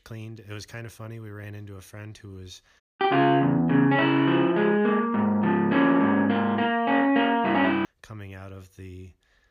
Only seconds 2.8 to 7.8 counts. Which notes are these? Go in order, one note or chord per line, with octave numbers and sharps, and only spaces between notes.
G4
C#3 F4
E2
C#3
C#4
C#3 E4
F3
G#3
A#3
G#2
F3
A#3 C#4
G#2
A#3
A#3
C#4
A#3
G2 E4
C#4
E4